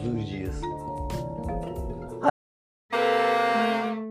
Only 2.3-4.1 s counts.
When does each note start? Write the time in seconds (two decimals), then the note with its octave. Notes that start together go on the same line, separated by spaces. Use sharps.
2.92 C3 A#3 A4 B4
3.52 A3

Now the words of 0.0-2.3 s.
os dias. A